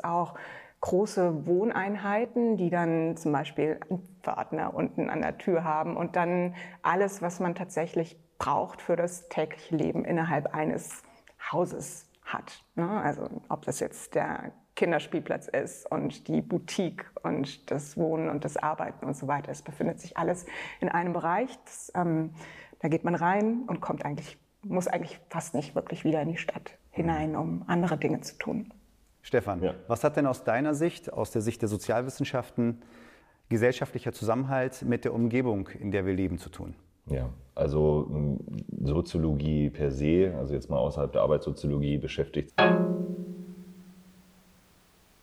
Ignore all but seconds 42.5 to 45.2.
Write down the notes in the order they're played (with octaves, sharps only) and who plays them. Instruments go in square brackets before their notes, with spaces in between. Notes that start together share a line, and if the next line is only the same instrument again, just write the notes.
[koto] F3 F#3 G#3 G#5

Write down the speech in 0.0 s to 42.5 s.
auch große Wohneinheiten, die dann zum Beispiel einen Pförtner unten an der Tür haben und dann alles, was man tatsächlich braucht für das tägliche Leben innerhalb eines Hauses hat. Ne? Also ob das jetzt der Kinderspielplatz ist und die Boutique und das Wohnen und das Arbeiten und so weiter. Es befindet sich alles in einem Bereich. Das, ähm, da geht man rein und kommt eigentlich, muss eigentlich fast nicht wirklich wieder in die Stadt hinein, um andere Dinge zu tun. Stefan, ja. was hat denn aus deiner Sicht, aus der Sicht der Sozialwissenschaften, gesellschaftlicher Zusammenhalt mit der Umgebung, in der wir leben, zu tun? Ja, also Soziologie per se, also jetzt mal außerhalb der Arbeitssoziologie, beschäftigt